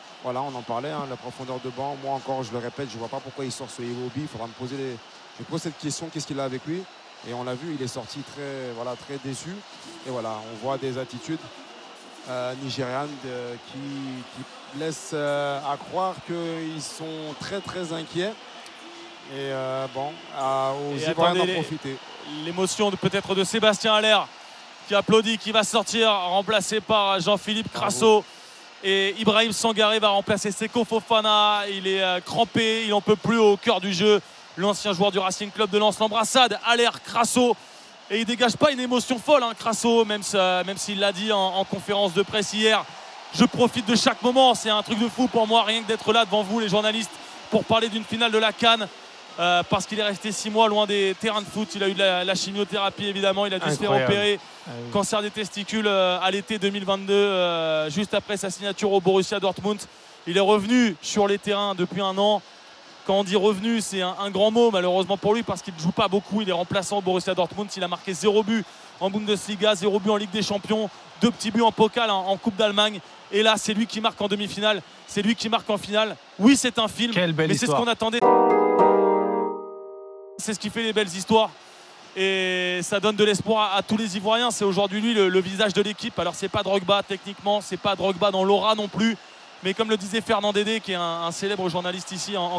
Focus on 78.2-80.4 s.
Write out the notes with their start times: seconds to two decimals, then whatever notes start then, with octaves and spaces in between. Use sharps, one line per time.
78.21 G3 A#3 B3 D#4 B4
78.50 G#4
78.79 G3 A#3 D#4